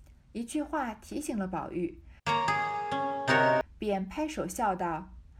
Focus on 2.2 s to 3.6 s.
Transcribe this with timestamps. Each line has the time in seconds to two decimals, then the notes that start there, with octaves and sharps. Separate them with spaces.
2.26 A#3 C#5 A#5
2.48 G#4
2.91 C#4
3.28 C3 D#4 F#4 A#4 C#5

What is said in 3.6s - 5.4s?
便拍手笑道